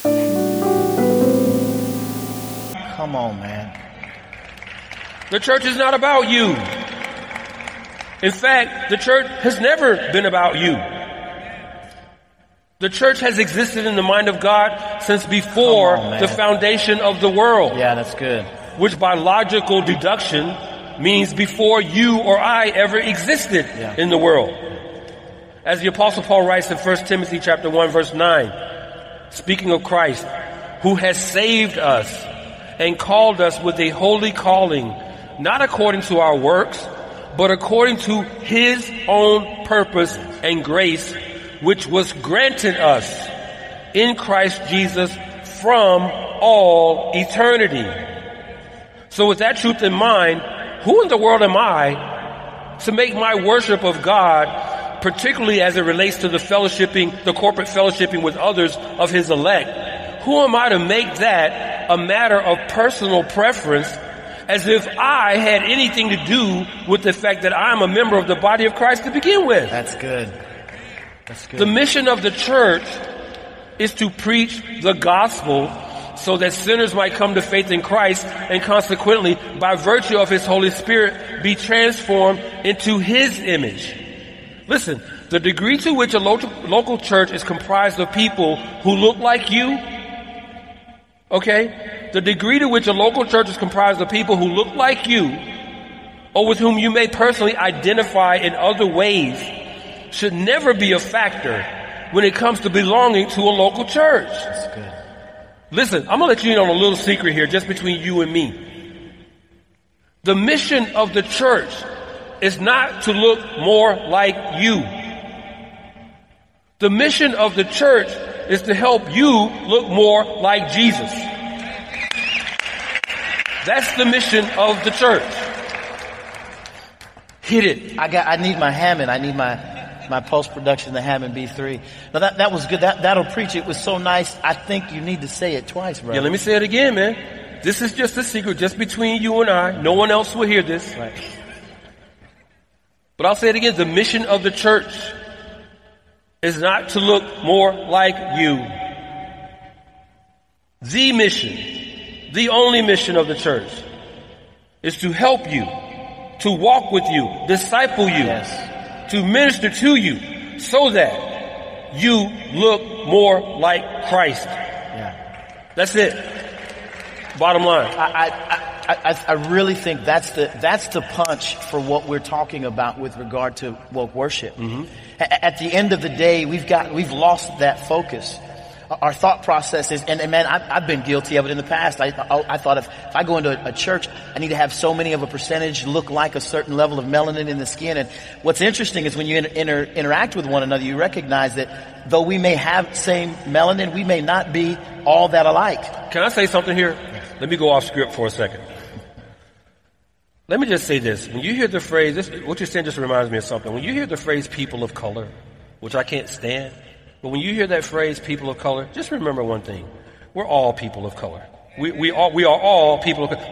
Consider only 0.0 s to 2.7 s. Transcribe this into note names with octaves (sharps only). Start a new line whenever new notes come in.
A2 D4 D5
G3
F#4
A2
G4
F#4
A1
G3 B3 B4
B4
A1 C4 C5
A1